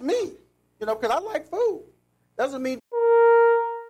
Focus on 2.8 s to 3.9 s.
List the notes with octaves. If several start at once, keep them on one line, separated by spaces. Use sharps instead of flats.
A#4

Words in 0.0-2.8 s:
me. You know, because I like food. Doesn't mean